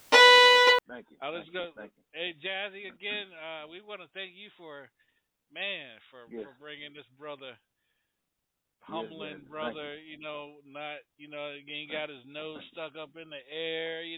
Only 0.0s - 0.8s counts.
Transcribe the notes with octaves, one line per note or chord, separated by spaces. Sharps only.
B4